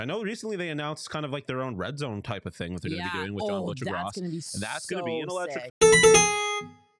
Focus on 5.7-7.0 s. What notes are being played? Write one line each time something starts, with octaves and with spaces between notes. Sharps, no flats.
A4
B5
A4
G#4